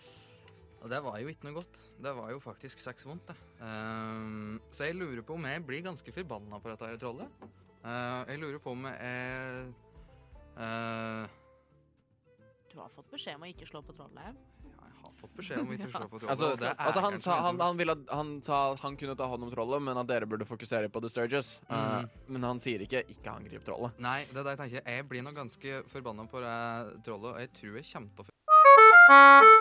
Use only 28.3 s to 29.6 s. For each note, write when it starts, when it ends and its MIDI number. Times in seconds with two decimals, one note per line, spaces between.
28.50 28.64 75
28.64 28.74 73
28.77 28.92 69
28.92 29.07 77
29.09 29.36 61
29.41 29.55 69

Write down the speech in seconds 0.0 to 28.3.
det var jo ikke noe godt. Det var jo faktisk seks vondt, det. Eh, så jeg lurer på om jeg blir ganske forbanna for dette her trollet. Uh, jeg lurer på om jeg eh, Du har fått beskjed om å ikke slå på trollet. ja, Jeg har fått beskjed om ikke slå på trollet. Altså, det altså han, sa, han, han, at- han sa han kunne ta hånd om trollet, men at dere burde fokusere på The Sturges. Uh, Mm. men han sier ikke 'ikke angrip trollet'. Nei, det er det jeg tenker. Jeg blir nå ganske forbanna på det trollet, og jeg tror jeg kommer til å